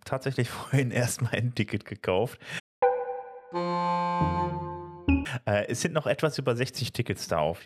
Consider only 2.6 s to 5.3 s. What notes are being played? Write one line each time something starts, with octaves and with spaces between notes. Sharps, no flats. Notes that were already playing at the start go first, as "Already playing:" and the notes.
B4 G5
F3
F2 D#3
D#2 C#4 D#7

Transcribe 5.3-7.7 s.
Äh, es sind noch etwas über 60 Tickets da auf